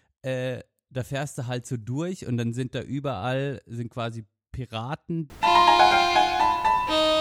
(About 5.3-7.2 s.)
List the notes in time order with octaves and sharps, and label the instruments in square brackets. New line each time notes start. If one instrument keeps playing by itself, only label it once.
[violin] F4 [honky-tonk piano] A5 B5
[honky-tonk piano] A#5 C6
G#5 A#5
F#5 G#5
F5 G5
F#5 G#5
A5 B5
A5 B5
[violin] D#4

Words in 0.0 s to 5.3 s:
äh, da fährst du halt so durch und dann sind da überall, sind quasi Piraten,